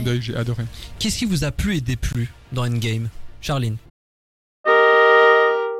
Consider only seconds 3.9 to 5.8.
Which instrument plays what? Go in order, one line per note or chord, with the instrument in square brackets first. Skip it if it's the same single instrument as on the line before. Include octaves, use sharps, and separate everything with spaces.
[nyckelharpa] G4 A#4 [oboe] D#5